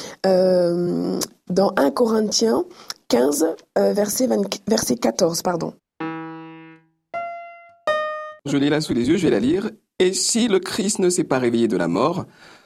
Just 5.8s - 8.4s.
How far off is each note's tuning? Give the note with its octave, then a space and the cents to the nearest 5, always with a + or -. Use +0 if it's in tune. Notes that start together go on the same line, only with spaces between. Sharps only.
E3 -35
F5 -30
D#5 -25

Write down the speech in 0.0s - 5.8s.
euh, dans 1 Corinthiens 15, euh, verset, 20, verset 14, pardon.